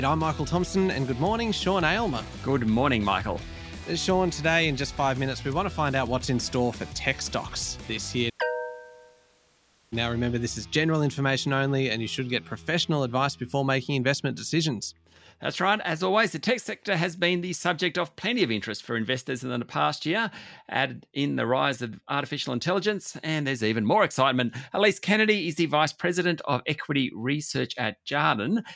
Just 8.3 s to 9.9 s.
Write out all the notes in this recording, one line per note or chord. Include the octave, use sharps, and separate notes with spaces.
B4 D#5 A#5 G6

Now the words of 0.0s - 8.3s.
I'm Michael Thompson, and good morning, Sean Aylmer. Good morning, Michael. Sean, today in just five minutes, we want to find out what's in store for tech stocks this year.